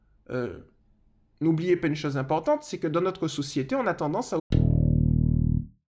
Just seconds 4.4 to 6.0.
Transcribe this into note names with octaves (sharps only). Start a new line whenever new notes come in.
D#1